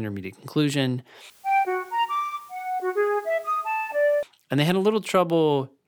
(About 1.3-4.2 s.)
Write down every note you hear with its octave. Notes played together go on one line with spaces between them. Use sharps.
G5
F#4
A#5
D6
F#5
F#4
G#4
E5
D#6
A5
D5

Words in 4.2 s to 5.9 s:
And they had a little trouble